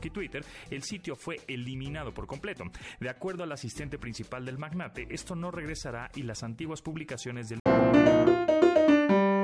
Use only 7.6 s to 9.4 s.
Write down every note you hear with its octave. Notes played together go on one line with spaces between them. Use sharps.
C2 A#2 F3 C4
C4
D4
D#4
F4
D#4
F4
D#4
D4
G3